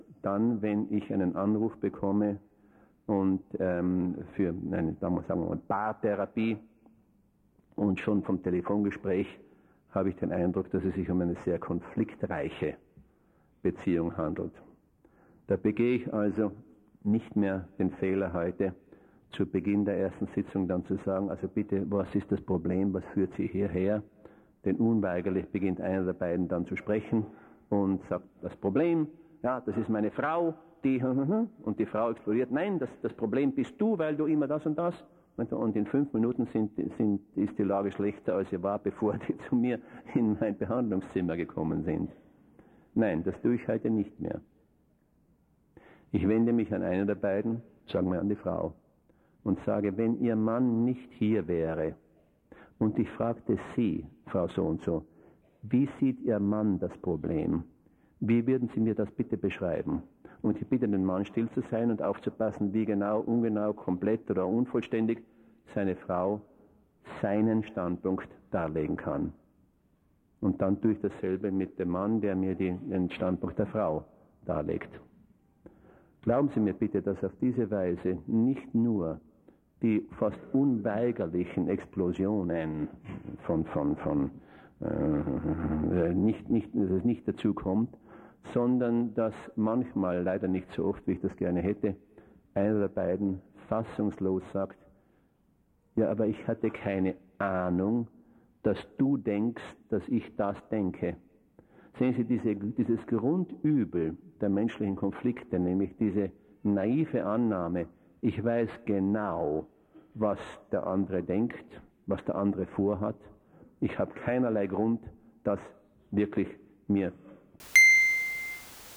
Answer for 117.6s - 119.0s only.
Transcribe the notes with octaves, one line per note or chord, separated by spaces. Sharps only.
C7